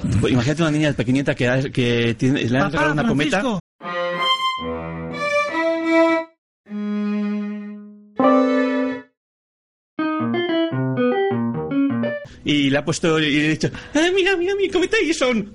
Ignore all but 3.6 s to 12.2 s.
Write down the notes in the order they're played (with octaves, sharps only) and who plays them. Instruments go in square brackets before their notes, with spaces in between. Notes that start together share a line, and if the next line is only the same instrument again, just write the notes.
[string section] F3
C6
E2
D5
E4
E4
[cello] G#3
[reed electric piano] C4 D5 [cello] A4 B4
[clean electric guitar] D#4
A#2
F4
E4
C3
B3
G4
A#2
D#2
C#4
A#2
D5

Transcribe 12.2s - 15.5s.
y le ha puesto y le ha dicho, ¡eh, mira, mira mi cometa Ison!